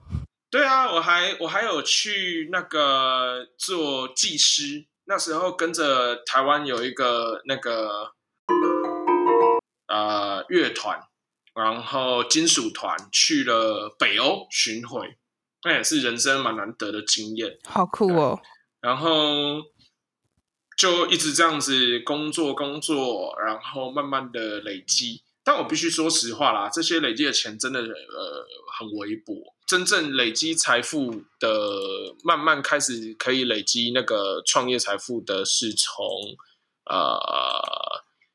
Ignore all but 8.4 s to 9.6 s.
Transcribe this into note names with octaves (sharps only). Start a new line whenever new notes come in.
D#4 F4 A4 C6
G#4 A4 B4 C5 D6
G#4 F5 F#5
D4 F4 A4 G5 A#5
E4 G4 A#4 F5 A#5 B5
F5 G5 G#5 A#5 B5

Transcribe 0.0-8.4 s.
对啊，我还我还有去那个做技师，那时候跟着台湾有一个那个